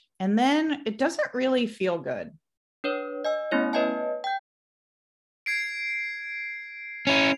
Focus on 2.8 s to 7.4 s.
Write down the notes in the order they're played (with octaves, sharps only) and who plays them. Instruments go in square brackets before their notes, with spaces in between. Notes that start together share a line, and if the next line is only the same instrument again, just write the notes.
[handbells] D4 B4 C#5
D#5 G#5 E6
A3 B3 C#4 E4 C#5
B4 C#5 D#5 E5 G#5 A5
G5 G6
[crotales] G#6 C7 D7
[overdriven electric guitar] C#4 E4 [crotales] F7